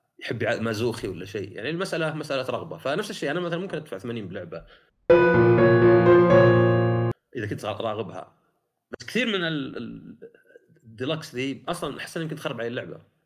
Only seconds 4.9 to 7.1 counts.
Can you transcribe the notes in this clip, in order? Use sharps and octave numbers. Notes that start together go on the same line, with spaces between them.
F3 B4
A#2
A#2 C#5
F3 C#5
F3 C5
A#2 C#5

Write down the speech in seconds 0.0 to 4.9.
يحب مازوخي ولا شيء. يعني المسألة مسألة رغبة. فنفس الشيء أنا مثلا ممكن أدفع 80 بلعبه